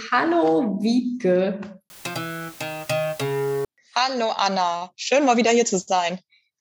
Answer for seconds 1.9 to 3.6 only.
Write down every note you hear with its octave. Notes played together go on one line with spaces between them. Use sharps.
F3
E3
D#3
D#3
C#3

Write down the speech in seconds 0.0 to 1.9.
Hallo, Wiebke.